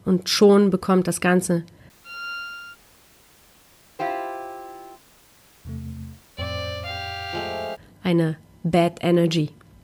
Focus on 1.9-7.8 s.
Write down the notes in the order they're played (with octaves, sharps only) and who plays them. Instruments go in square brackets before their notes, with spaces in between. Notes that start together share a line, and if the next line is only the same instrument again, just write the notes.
[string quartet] F6
[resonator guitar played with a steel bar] E4 F4 G4 C5
[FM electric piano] E2 C3 A3
[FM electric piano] F2 A2 [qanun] C4 [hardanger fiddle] D5
[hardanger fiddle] G4 F5
[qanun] F3 G#3 A3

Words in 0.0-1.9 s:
Und schon bekommt das Ganze